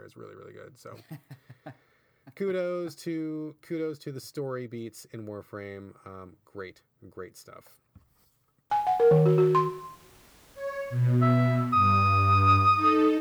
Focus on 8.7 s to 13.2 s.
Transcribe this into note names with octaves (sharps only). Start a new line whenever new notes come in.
G#5
F#5
A#4
D#3
F#4
F#4
C6
C#5
B2
E5
G2 D#6
D#4 A4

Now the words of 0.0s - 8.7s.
It's really, really good. So kudos to kudos to the story beats in Warframe. Um, great, great stuff.